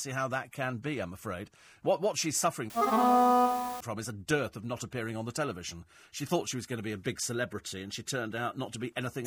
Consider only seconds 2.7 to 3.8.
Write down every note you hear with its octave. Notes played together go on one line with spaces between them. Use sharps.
A#3
G#4
C4
A3
B3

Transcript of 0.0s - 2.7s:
see how that can be, I'm afraid. What, what she's suffering